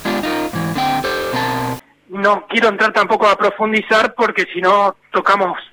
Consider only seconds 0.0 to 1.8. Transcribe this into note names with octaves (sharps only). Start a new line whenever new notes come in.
G#3 B3 D4 F4 G4
D#4 F4 A#4
G#2 E3
D3 C4 G5
G4 A4 C5
B2 C4 A#4 C5 A5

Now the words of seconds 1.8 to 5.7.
no quiero entrar tampoco a profundizar porque si no tocamos